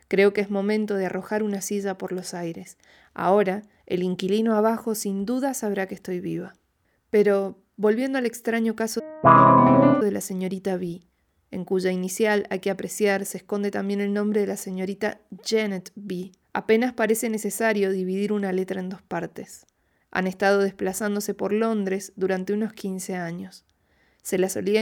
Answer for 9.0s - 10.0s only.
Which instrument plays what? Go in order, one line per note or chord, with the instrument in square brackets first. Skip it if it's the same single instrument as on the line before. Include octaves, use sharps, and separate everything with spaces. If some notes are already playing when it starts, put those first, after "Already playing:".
Already playing: [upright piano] D#4
[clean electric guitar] C3 E3 G#3
[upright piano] C#4
C4
B3
C4
C#4
D4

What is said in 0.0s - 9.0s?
Creo que es momento de arrojar una silla por los aires. Ahora, el inquilino abajo sin duda sabrá que estoy viva. Pero, volviendo al extraño caso